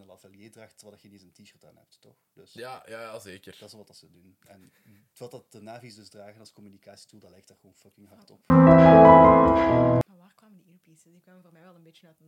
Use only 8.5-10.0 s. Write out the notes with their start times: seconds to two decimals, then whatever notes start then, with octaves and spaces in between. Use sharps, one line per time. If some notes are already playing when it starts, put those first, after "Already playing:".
Already playing: E2 C4
8.67 E4 E5
8.86 G#5
8.92 A3
9.05 B5
9.18 E4
9.24 C6
9.44 E4
9.69 B2